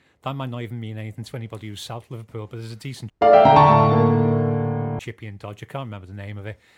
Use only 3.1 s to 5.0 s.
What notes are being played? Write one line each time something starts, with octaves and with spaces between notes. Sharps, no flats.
A3 D5 F5
E5 G5
D3 G5 A#5
A5 C#6
A2
A#3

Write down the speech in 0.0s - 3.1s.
That might not even mean anything to anybody who's South Liverpool, but there's a decent